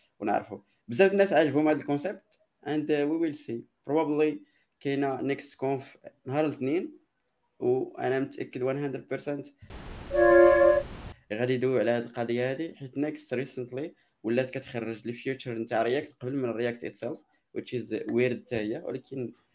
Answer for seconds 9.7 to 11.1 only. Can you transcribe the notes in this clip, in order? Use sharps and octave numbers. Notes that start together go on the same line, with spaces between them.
F4 C#5 D5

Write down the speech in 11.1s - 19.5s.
غادي يدويو على هذه القضية هذه حيت Next recently ولات كتخرج les features نتاع React قبل من React itself which is weird حتى هي ولكن